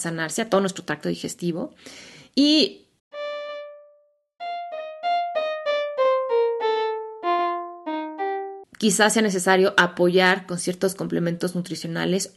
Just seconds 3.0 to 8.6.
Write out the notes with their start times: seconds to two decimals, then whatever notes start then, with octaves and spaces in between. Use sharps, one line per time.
3.15 D5
4.40 F5
4.72 D#5
5.03 F5
5.35 D#5
5.66 D5
5.98 C5
6.30 A#4
6.61 A4
7.24 F4
7.87 D#4
8.18 G4